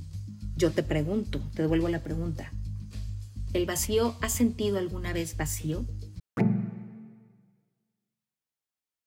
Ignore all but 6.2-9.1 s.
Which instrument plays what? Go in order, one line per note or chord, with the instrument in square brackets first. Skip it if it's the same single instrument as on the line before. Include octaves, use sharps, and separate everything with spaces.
[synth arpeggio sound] A#2 C#3 F3 G3 A3